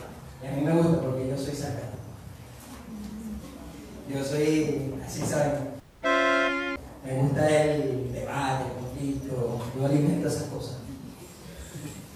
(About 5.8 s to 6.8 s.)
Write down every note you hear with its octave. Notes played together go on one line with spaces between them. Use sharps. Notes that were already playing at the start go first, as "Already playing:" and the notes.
C#4 F4 C5 E5